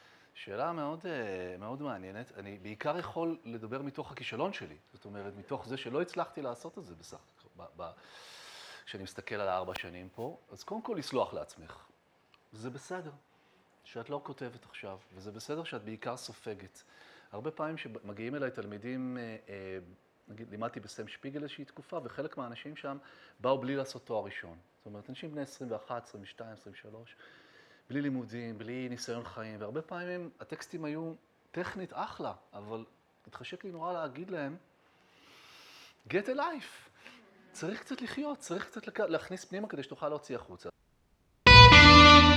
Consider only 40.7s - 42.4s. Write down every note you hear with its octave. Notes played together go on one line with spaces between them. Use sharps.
D1 A#1 G#2 B4
E2 D4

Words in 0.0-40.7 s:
שאלה מאוד, אה, מאוד מעניינת. אני בעיקר יכול לדבר מתוך הכישלון שלי. זאת אומרת, מתוך זה שלא הצלחתי לעשות את זה בסך הכל. כשאני מסתכל על הארבע שנים פה, אז קודם כל לסלוח לעצמך. זה בסדר שאת לא כותבת עכשיו, וזה בסדר שאת בעיקר סופגת. הרבה פעמים שמגיעים אליי תלמידים, אה, אה, נגיד, לימדתי בסם שפיגל איזושהי תקופה, וחלק מהאנשים שם באו בלי לעשות תואר ראשון. זאת אומרת, אנשים בני 21, 22, 23, בלי לימודים, בלי ניסיון חיים, והרבה פעמים הטקסטים היו טכנית אחלה, אבל התחשק לי נורא להגיד להם, get a life. צריך קצת לחיות, צריך קצת. להכניס פנימה כדי שתוכל להוציא החוצה.